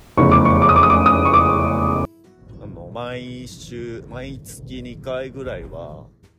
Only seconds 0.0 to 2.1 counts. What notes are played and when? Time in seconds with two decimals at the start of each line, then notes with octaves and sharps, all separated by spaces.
0.17 F1 E2 C#3 C#6
0.32 D6
0.45 C#6
0.62 D6
0.69 D#6
0.76 D6
0.83 D#6
0.90 D6
1.06 D#6
1.25 C#6
1.34 D6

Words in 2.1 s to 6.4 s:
あの、毎週、毎月2回ぐらいは、